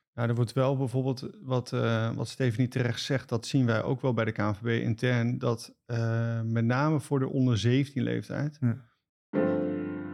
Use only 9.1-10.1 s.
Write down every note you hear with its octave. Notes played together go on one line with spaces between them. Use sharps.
G2 D3 F3 A3 C4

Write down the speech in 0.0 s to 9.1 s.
Nou, er wordt wel bijvoorbeeld, wat, eh wat Stephanie terecht zegt, dat zien wij ook wel bij de KNVB intern, dat eh, met name voor de onder 17 leeftijd Ja.